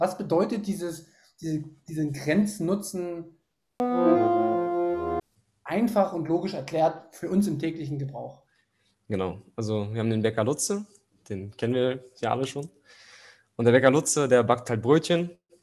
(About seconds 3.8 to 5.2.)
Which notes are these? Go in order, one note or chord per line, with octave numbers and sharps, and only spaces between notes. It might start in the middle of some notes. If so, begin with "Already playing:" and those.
Already playing: B3
F3
E4
A2 F4
A2
F3
F3
E2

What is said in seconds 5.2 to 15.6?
einfach und logisch erklärt für uns im täglichen Gebrauch? Genau, also wir haben den Bäcker Lutze, den kennen wir ja alle schon. Und der Bäcker Lutze, der backt halt Brötchen